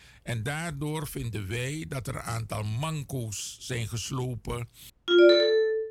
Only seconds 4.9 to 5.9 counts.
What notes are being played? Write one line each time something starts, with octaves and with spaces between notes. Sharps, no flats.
F4
D5
A4
A4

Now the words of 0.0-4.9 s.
En daardoor vinden wij dat er een aantal manco's zijn geslopen